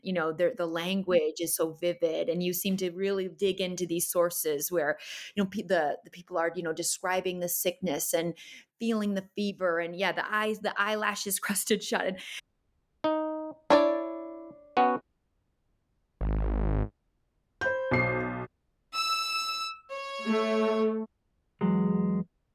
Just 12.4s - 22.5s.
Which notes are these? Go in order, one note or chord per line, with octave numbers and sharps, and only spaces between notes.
D#4
D4 E4 C#5 D5
B3 C#4 F#4
G#1
C5 B5 G6
B1 C7
E6
C#5
A3
E2 F#3 G#3